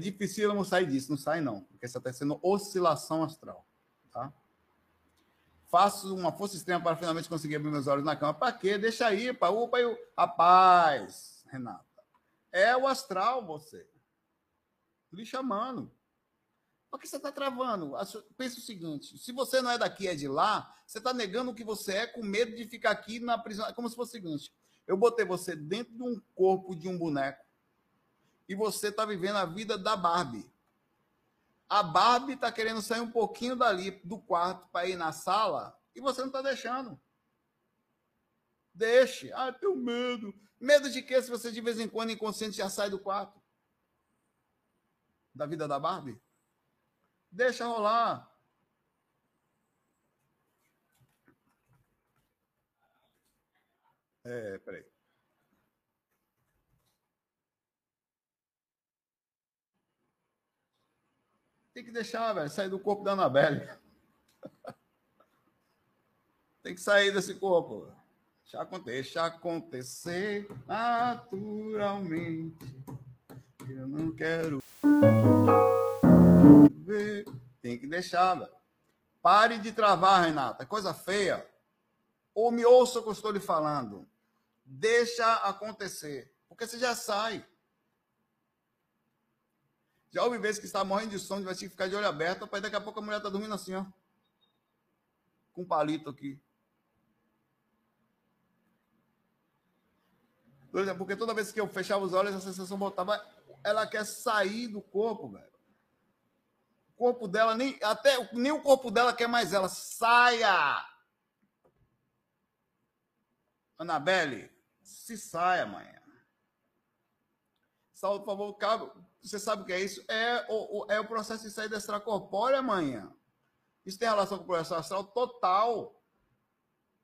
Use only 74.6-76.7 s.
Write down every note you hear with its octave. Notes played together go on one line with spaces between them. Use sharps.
D4
A2 C#5
G#2 B3 D#4
A#4 C5 F#5 G#5 C#6 D#6
F1 B1 F2 F3
C2 F#2 D3 G#3 A3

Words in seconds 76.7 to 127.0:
ver. Tem que deixar, velho. Pare de travar, Renata. Coisa feia. Ou me ouça o que eu estou lhe falando. Deixa acontecer. Porque você já sai. Já houve vezes que está morrendo de sono, vai ter que ficar de olho aberto, para daqui a pouco a mulher está dormindo assim, ó. Com um palito aqui. Porque toda vez que eu fechava os olhos, a sensação voltava. Ela quer sair do corpo, velho. O corpo dela, nem, até, nem o corpo dela quer mais ela. Saia! Anabelle, se saia amanhã. Saúde, por favor, cabe, você sabe o que é isso? É o, é o processo de saída extracorpórea amanhã. Isso tem relação com o processo astral total.